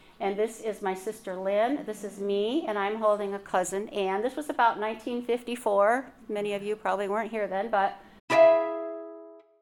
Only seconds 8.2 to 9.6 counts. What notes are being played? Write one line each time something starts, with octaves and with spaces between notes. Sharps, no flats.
E4 G#4 A#4 D5 E5 F5